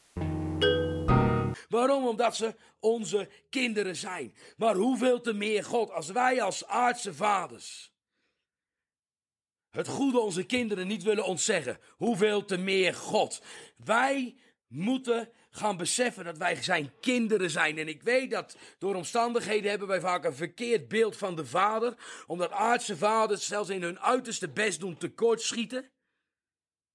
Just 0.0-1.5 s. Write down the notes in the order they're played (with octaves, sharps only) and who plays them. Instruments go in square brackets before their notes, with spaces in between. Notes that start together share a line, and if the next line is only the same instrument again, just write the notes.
[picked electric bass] F2 D#3
[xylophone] G#4 B4 G6
[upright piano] C#2 A#3 D#6 [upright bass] B2 G3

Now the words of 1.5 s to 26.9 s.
Waarom? Omdat ze onze kinderen zijn. Maar hoeveel te meer God als wij als aardse vaders het goede onze kinderen niet willen ontzeggen. Hoeveel te meer God. Wij moeten gaan beseffen dat wij zijn kinderen zijn. En ik weet dat door omstandigheden hebben wij vaak een verkeerd beeld van de vader. Omdat aardse vaders zelfs in hun uiterste best doen tekortschieten.